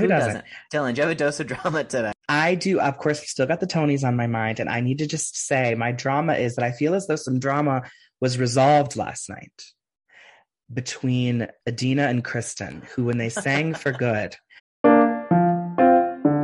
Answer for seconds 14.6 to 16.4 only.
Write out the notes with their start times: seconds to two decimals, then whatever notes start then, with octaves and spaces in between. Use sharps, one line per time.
14.84 A#3 D4
15.31 F3
15.78 C4 F4
16.25 D3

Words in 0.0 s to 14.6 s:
Who, doesn't? Dylan, do you have a dose of drama today? I do. Of course, we still got the Tonys on my mind, and I need to just say my drama is that I feel as though some drama was resolved last night between Idina and Kristen, who, when they sang for good,